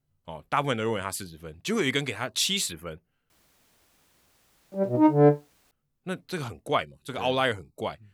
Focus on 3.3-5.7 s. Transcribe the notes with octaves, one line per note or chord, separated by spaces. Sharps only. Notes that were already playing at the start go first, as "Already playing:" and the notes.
G3
B2
D#4
D3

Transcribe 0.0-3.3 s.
哦，大部分人都认为他四十分，结果有一个人给他七十分，